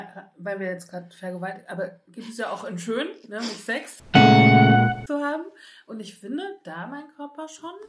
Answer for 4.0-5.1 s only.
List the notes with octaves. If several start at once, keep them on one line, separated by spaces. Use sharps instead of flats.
A#2 C#3 G#3 A3 F#5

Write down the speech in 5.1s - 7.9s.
zu haben. Und ich finde da mein Körper schon